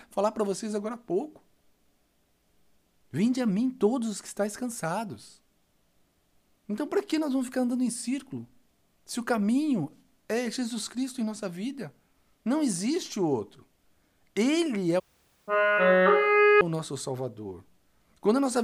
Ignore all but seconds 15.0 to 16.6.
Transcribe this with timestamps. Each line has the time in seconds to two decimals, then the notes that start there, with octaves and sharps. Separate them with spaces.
15.49 G#3
15.79 F#3
16.07 G#4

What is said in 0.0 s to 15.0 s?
falar para vocês agora há pouco. Vinde a mim todos os que estáis cansados. Então, para que nós vamos ficar andando em círculo? Se o caminho é Jesus Cristo em nossa vida, não existe outro. Ele é